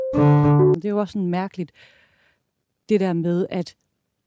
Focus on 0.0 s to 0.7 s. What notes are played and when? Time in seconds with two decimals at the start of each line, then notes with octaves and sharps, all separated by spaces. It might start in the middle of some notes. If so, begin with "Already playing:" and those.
Already playing: C5
0.15 D3
0.59 F#4